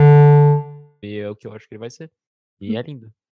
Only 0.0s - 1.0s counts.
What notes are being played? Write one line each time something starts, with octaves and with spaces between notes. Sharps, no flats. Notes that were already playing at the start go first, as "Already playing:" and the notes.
Already playing: D3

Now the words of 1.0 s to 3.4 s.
E é o que eu acho que ele vai ser. E é lindo.